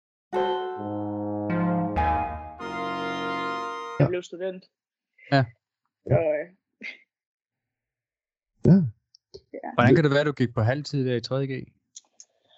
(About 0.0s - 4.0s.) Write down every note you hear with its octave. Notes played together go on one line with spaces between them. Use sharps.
F#4 A4 C5
G#2
F3
D#2 D#4 F5 G#5
F#1 F4 A#4 C6 D#6